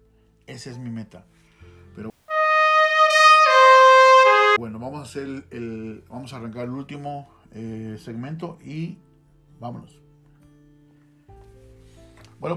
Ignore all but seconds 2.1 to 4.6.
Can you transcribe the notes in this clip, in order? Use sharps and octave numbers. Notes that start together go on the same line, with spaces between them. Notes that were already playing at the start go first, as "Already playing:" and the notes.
D#5
D#5
C5
G#4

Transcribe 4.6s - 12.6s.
bueno, vamos a hacer el, vamos a arrancar el último eh, segmento y vámonos. Bueno,